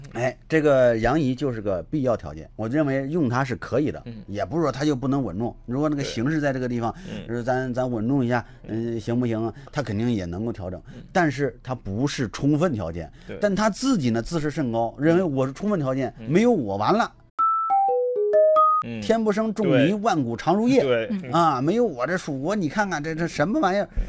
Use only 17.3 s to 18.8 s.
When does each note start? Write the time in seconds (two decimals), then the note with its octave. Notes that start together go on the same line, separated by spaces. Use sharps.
17.39 E6
17.70 G5
17.88 B4
18.16 G#4
18.33 D#5
18.56 D#6